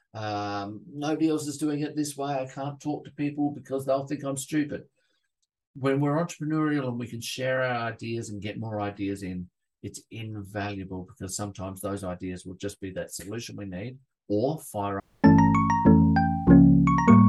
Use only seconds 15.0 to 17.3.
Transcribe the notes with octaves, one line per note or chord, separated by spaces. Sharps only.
G1 G2 E3 A3 C#4 A5
A#5
C#6
A#5
F2 E3 A3 C#4
G5
C#2 C#3 F3 A#3 C#4
C#6
A#5
A2 G3 A#3 C#6